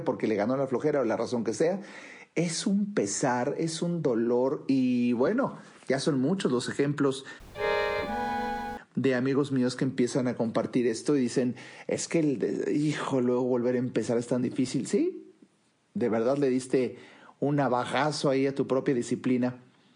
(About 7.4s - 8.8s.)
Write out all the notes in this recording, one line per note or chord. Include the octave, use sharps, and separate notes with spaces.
G#4 A#4 C5 D5 D#5
A3 B3 B4 G#5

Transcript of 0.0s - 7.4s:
porque le ganó la flojera o la razón que sea, es un pesar, es un dolor y bueno, ya son muchos los ejemplos